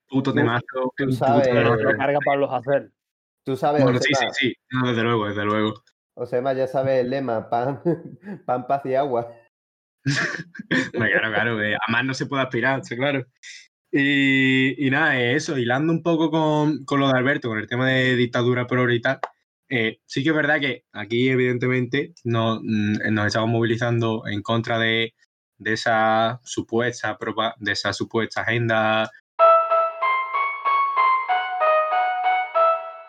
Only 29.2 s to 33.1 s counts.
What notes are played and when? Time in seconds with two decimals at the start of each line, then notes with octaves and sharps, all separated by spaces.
29.40 E5
29.71 E5
30.02 C6
30.34 C#6
30.65 C#6
30.97 C6
31.29 F#5
31.61 D#5
31.92 F#5
32.24 F#5
32.55 E5